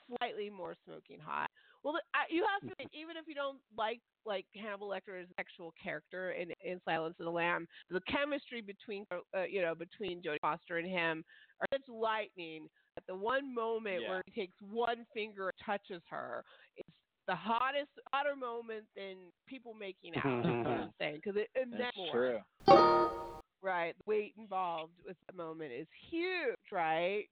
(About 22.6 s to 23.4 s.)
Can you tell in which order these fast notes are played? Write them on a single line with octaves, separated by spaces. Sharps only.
G4 C#5 F4 D#5 A#4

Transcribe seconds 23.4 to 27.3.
right? The weight involved with the moment is huge, right?